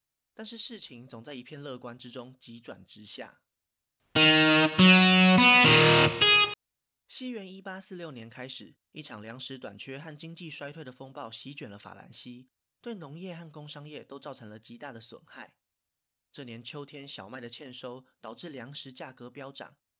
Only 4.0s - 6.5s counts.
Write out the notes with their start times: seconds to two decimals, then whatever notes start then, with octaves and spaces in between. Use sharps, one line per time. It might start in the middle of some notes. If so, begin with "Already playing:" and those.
4.16 D#3
4.79 F#3
5.38 B3
5.65 A#2 D#3
6.22 G#4